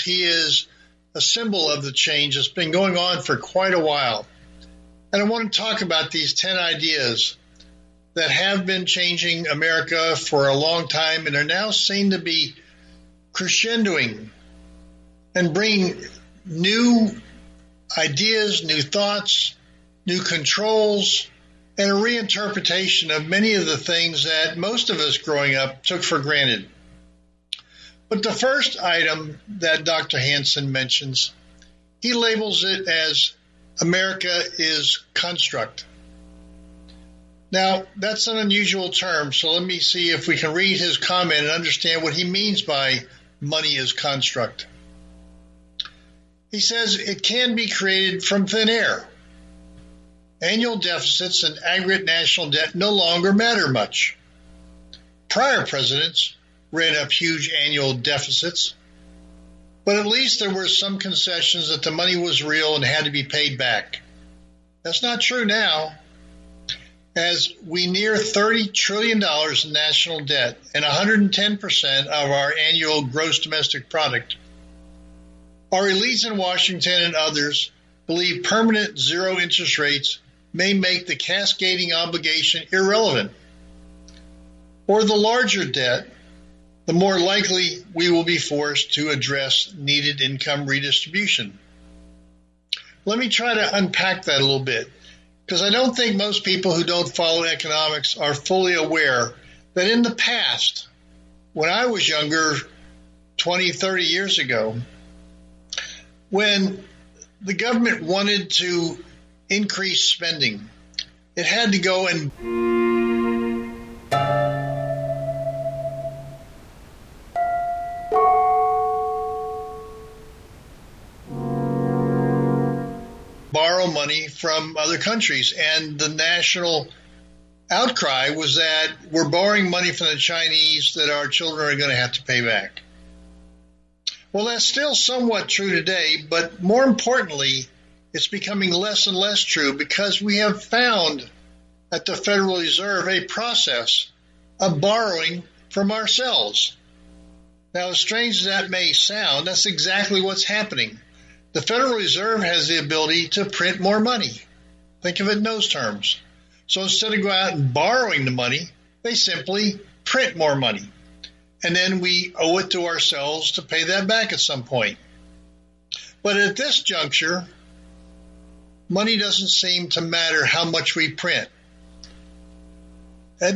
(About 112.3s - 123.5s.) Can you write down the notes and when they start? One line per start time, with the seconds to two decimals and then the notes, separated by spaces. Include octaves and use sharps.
112.41 A#3 F4
114.11 C#3 D5 E5 F5 E6
117.36 F5
118.12 A4 F#5 C#6
121.27 C#3 F#3 A#3 B3 F4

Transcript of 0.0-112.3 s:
he is a symbol of the change that's been going on for quite a while. And I want to talk about these 10 ideas that have been changing America for a long time and are now seen to be crescendoing and bringing new ideas, new thoughts, new controls, and a reinterpretation of many of the things that most of us growing up took for granted. But the first item that Dr. Hanson mentions, he labels it as America is construct. Now, that's an unusual term, so let me see if we can read his comment and understand what he means by money is construct. He says it can be created from thin air. Annual deficits and aggregate national debt no longer matter much. Prior presidents ran up huge annual deficits. But at least there were some concessions that the money was real and had to be paid back. That's not true now. As we near $30 trillion in national debt and 110% of our annual gross domestic product, our elites in Washington and others believe permanent zero interest rates may make the cascading obligation irrelevant. Or the larger debt the more likely we will be forced to address needed income redistribution. Let me try to unpack that a little bit because I don't think most people who don't follow economics are fully aware that in the past, when I was younger, 20, 30 years ago, when the government wanted to increase spending, it had to go and